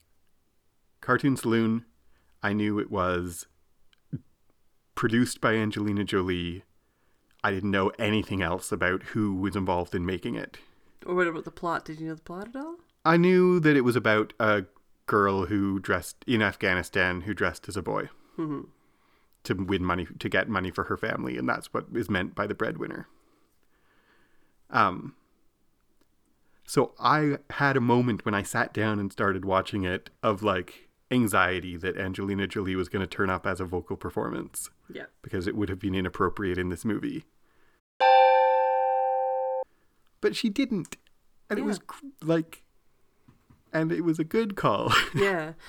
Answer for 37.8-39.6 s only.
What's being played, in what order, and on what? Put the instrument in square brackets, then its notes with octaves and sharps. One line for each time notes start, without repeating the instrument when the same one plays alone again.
[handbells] C5 G5 A5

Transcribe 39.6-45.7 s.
But she didn't. And it was like and it was a good call. yeah.